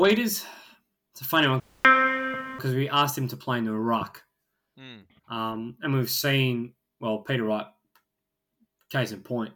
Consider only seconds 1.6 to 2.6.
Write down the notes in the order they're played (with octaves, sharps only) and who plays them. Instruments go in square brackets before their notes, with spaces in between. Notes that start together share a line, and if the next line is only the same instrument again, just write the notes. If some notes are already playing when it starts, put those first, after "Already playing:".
[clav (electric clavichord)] C4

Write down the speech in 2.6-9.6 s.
because we asked him to play in the ruck, mm, um, and we've seen well Peter Wright. Case in point,